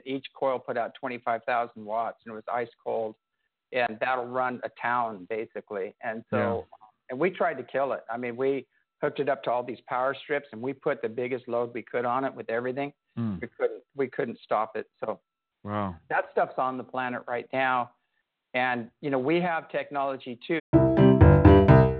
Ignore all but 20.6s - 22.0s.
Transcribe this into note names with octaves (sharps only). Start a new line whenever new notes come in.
C2 E4
C3 G3
G1
G2 G3
C2